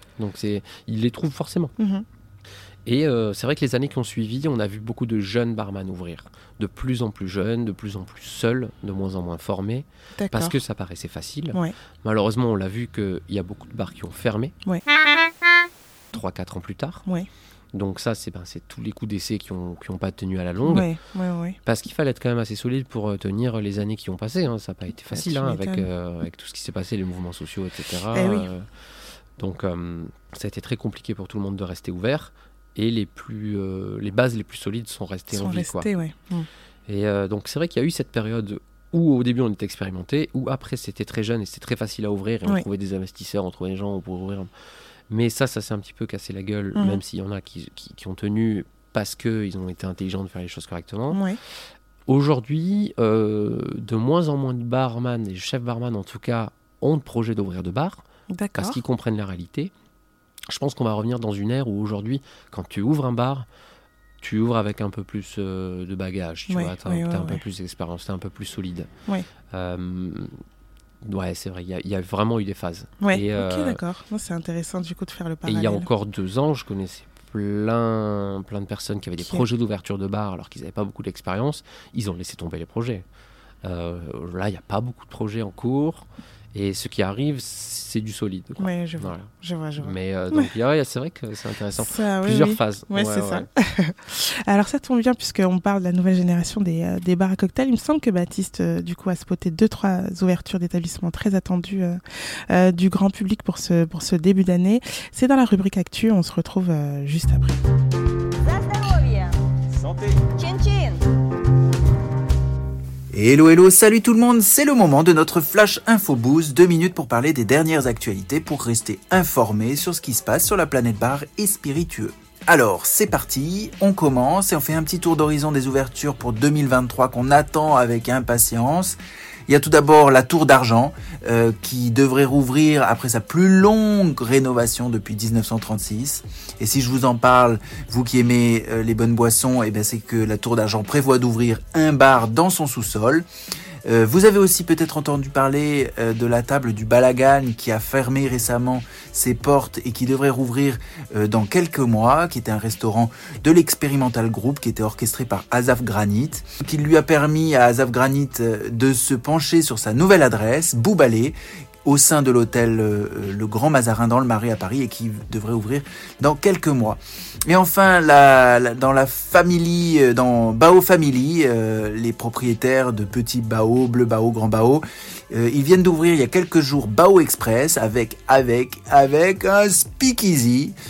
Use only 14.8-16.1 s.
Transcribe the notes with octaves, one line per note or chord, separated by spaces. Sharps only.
D4
D#4
D4
E4
F4